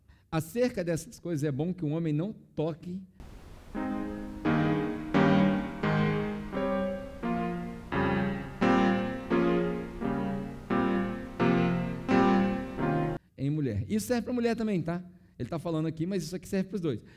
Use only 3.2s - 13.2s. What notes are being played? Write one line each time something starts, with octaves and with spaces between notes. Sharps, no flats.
G#3 C4 D#4
G2 D#3 A#3 D#4 G#4
G2 D#3 G3 A#3 C#4
G#2 D#3 G#3
G3 C4 G4 C#5
F3 A#3 F4
F2 C#3 G3
A#2 G3 C4
F3 A#3 C#4 F4 G#4
C#3 G3 A#3
A#2 G3 C4
C3 F3 A#3
A#2 G3 C4
C3 D#3 A#3 C#4 F4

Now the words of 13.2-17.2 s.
em mulher. Isso serve para mulher também, tá? Ele está falando aqui, mas isso aqui serve para os dois.